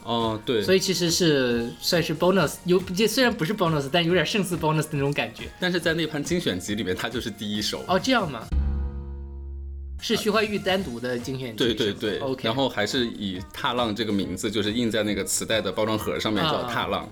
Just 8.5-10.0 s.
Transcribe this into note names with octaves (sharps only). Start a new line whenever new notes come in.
C#2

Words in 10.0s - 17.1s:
是徐怀钰单独的精选集对对对 OK，然后还是以“踏浪”这个名字，就是印在那个磁带的包装盒上面，叫啊“踏浪”。